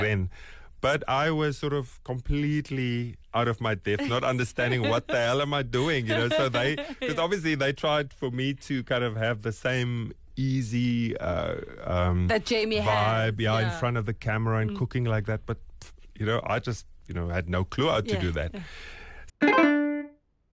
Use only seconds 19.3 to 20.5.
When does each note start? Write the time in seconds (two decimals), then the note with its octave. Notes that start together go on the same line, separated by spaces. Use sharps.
19.42 D4
19.47 G#4
19.53 C5
19.58 E4
19.63 D4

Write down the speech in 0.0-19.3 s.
then. But I was sort of completely out of my depth, not understanding what the hell am I doing, you know. So they, because obviously they tried for me to kind of have the same easy uh, um, That Jamie vibe, has, yeah, yeah. Mm. in front of the camera and cooking like that. But you know, I just you know had no clue how to Yeah, do that.